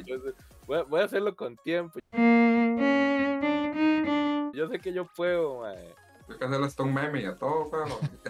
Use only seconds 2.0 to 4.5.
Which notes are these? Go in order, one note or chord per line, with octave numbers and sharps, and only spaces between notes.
A#3
C#4
D4
D#4
D4